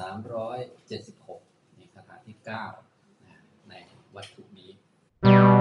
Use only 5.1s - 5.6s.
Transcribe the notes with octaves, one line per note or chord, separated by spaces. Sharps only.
B2 G3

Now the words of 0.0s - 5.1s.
376นี่คาถาที่ 9ใน วัตถุนี้